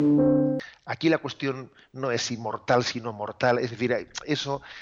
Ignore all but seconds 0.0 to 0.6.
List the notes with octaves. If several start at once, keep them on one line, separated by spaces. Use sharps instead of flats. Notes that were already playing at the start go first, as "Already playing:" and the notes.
Already playing: D3
C4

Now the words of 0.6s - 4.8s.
Aquí la cuestión no es inmortal, sino mortal. Es decir, eso,